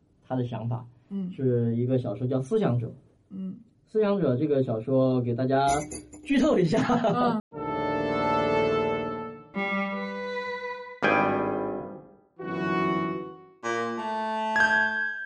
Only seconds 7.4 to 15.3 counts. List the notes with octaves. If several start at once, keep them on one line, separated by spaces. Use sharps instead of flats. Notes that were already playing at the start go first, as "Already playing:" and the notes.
A#1 D#2 D3 A3 D4 A4
G3
B4
G#1 G2 G3 G#4 G5 G#5
G1 F#2 E3 F#4
A#2
A3
G6 G#6